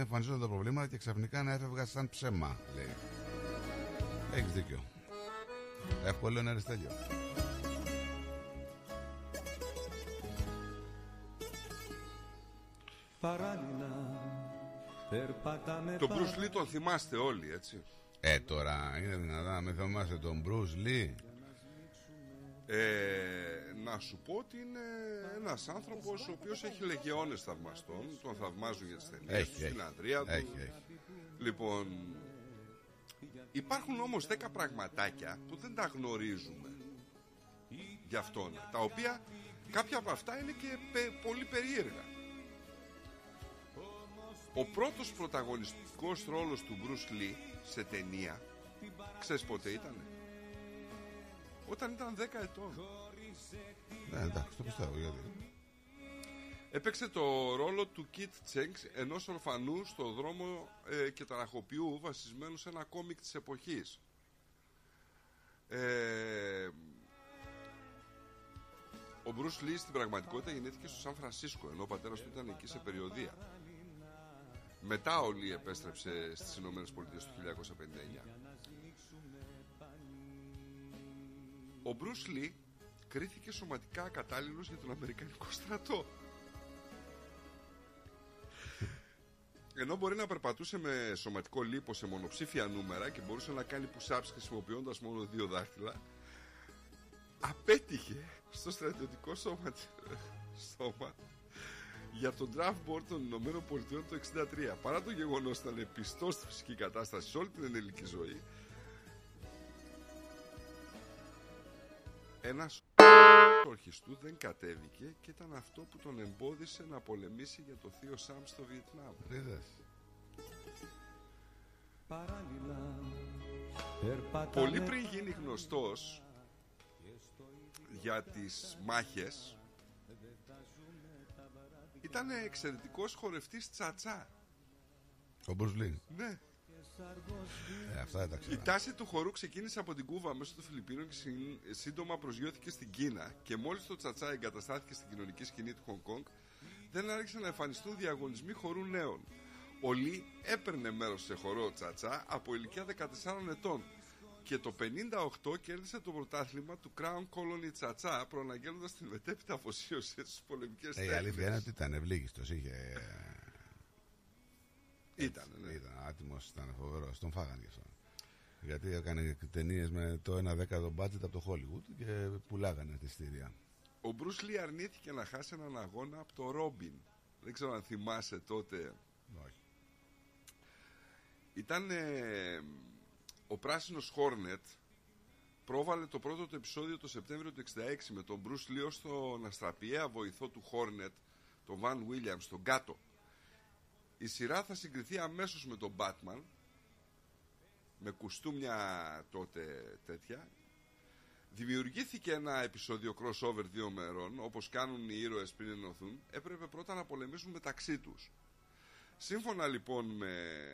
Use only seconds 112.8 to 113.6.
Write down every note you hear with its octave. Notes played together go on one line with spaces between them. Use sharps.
G#3 A4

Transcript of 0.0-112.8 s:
εμφανίζονταν τα προβλήματα και ξαφνικά να έφευγα σαν ψέμα, λέει. Έχεις δίκιο. Εύκολο είναι αριστέλειο. Παράλληλα περπατάμε Το Bruce Lee τον θυμάστε όλοι, έτσι. Ε, τώρα είναι δυνατά να μην θυμάσαι τον Bruce Lee. Ε, να σου πω ότι είναι ένας άνθρωπος ο οποίος έχει λεγεώνες θαυμαστών, τον θαυμάζουν για τις ταινίες Έχει, του, στην έχει. ανδρεία του. Έχει, έχει. Λοιπόν, υπάρχουν όμως 10 πραγματάκια που δεν τα γνωρίζουμε για αυτόν, τα οποία κάποια από αυτά είναι και πε- πολύ περίεργα. Ο πρώτος πρωταγωνιστικός ρόλος του Bruce Lee σε ταινία, ξέρεις πότε ήτανε; Όταν ήταν 10 ετών. Ναι, εντάξει, το πιστεύω γιατί. Έπαιξε το ρόλο του Κιτ Τσέγκς, ενός ορφανού στο δρόμο ε, και ταραχοποιού βασισμένου σε ένα κόμικ της εποχής. Ε, ο Μπρουσ Λί στην πραγματικότητα γεννήθηκε στο Σαν Φρανσίσκο, ενώ ο πατέρας του ήταν εκεί σε περιοδία. Μετά ο Λί επέστρεψε στις Ηνωμένες Πολιτείες το 1959. Ο Μπρους Λί κρίθηκε σωματικά ακατάλληλος για τον Αμερικανικό στρατό. Ενώ μπορεί να περπατούσε με σωματικό λίπο σε μονοψήφια νούμερα και μπορούσε να κάνει push-ups χρησιμοποιώντας μόνο δύο δάχτυλα, απέτυχε στο στρατιωτικό σώμα, σώμα για τον draft board των Ηνωμένων Πολιτειών το 1963. Παρά το γεγονός ότι ήταν πιστό στη φυσική κατάσταση σε όλη την ενήλικη ζωή, ένας